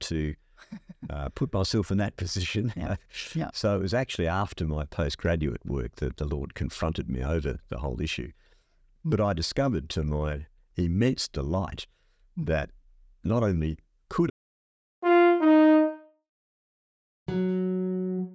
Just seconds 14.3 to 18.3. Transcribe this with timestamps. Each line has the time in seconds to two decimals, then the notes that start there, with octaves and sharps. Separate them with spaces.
15.03 F4
15.41 D#4
17.28 F#3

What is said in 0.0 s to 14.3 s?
to uh, put myself in that position. Yeah. Yeah. So it was actually after my postgraduate work that the Lord confronted me over the whole issue. But I discovered to my immense delight that not only could